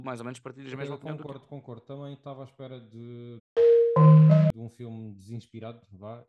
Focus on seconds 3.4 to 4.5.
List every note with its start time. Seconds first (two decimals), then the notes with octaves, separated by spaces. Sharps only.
3.57 A#4
3.96 D#3
4.29 F#3 D#5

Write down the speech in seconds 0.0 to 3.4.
mais ou menos partilhas a mesma opinião. Concordo, concordo. Também estava à espera de,